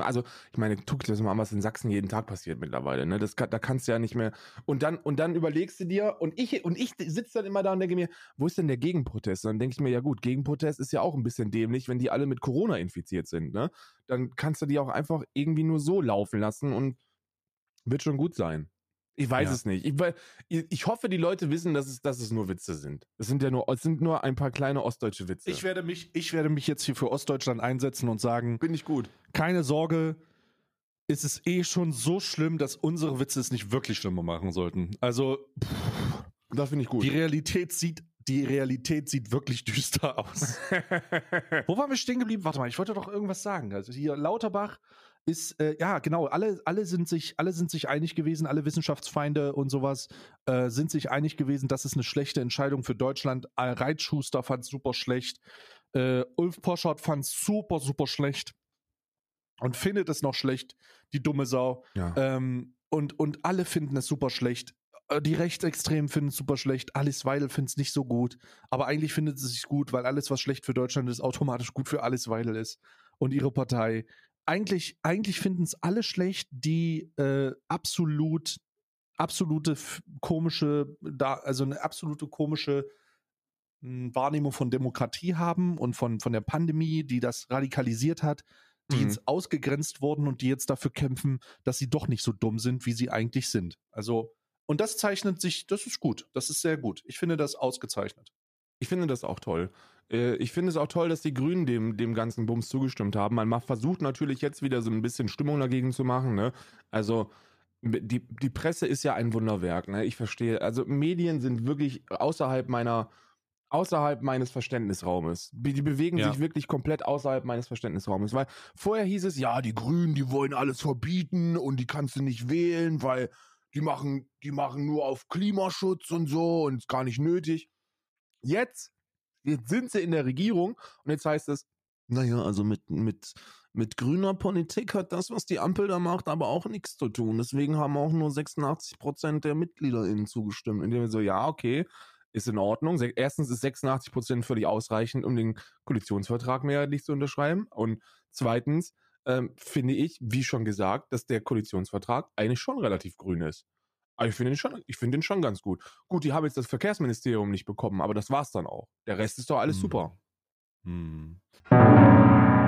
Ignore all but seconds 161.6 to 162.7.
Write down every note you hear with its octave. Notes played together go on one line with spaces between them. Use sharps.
B2
A2
G2
F#2 A2